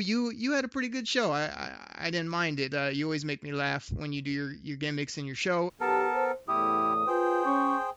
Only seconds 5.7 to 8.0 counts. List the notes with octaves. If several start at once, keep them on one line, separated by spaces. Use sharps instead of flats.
B1 B3 G4 A4 A#4 A5
C5
E2 A2 E4 G4 D#6
F4 G#4 B4 C5 G5
C#4 C#6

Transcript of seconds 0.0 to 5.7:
You you had a pretty good show. I I, I didn't mind it. Uh, you always make me laugh when you do your, your gimmicks in your show,